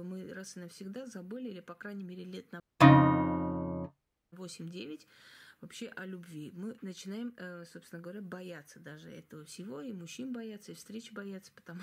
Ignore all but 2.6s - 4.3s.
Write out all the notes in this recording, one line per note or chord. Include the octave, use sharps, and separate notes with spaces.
F2 C#3 D#4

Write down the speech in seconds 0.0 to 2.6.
мы раз и навсегда забыли, или, по крайней мере, лет на